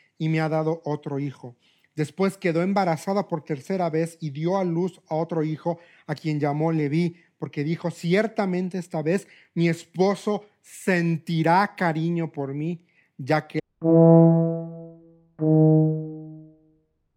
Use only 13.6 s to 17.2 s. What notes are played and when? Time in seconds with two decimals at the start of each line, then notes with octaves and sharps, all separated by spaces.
13.84 E3
15.41 D#3